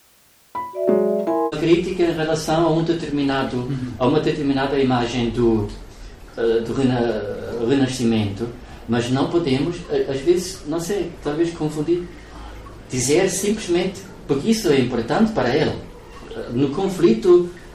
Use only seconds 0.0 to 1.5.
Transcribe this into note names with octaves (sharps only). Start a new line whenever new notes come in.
B5
F#4 D5 E5
F#3 G#3
E4 A#4 G#5 C6